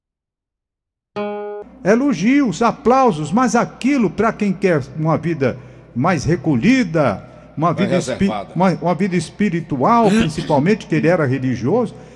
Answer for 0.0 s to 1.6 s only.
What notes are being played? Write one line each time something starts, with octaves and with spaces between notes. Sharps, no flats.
G#3